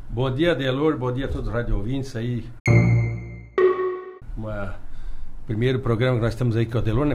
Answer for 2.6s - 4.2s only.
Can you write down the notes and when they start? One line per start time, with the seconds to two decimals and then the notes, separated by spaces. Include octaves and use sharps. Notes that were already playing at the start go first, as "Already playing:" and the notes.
2.66 A#1 A#2 C7
3.58 F#4